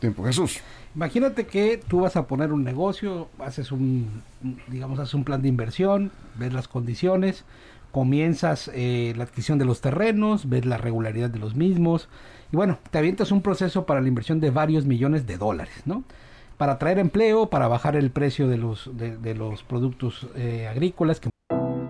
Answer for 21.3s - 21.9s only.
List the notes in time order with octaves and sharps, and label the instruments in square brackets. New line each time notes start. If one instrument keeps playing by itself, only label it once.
[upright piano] C2 C3 E3 B3 E5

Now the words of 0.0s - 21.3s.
Tiempo, Jesús. Imagínate que tú vas a poner un negocio, haces un, digamos, haces un plan de inversión, ves las condiciones, comienzas eh, la adquisición de los terrenos, ves la regularidad de los mismos, y bueno, te avientas un proceso para la inversión de varios millones de dólares, ¿no? Para traer empleo, para bajar el precio de los, de, los productos eh, agrícolas, que